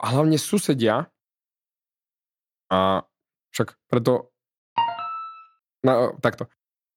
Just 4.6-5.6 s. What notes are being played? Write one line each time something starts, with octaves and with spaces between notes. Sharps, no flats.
A#5
F5
E6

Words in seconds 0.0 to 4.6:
a hlavne susedia. A však preto,